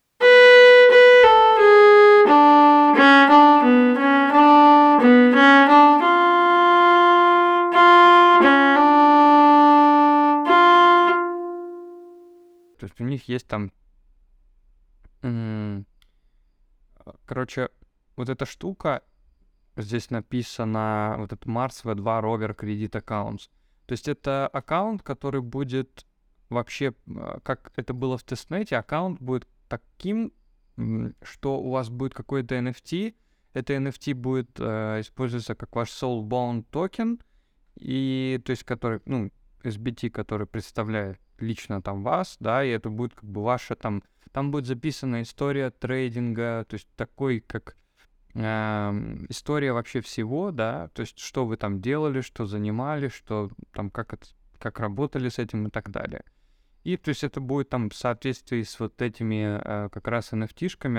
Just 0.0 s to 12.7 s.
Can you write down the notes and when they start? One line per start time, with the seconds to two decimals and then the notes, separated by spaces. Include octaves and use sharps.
0.22 B4
0.90 B4
1.24 A4
1.58 G#4
2.27 D4
2.95 C#4
3.29 D4
3.63 B3
3.97 C#4
4.32 D4
5.00 B3
5.35 C#4
5.68 D4
6.03 F4
7.73 F4
8.42 C#4
8.76 D4
10.47 F4